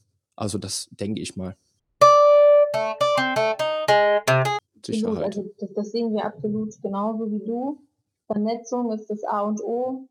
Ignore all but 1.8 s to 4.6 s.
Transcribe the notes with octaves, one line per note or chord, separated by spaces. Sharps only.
D5
A3
D5
C4
A3
D#4
G#3
C3
G#4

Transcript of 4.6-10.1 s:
Sicherheit. Also das, das sehen wir absolut genauso wie du. Vernetzung ist das A und O.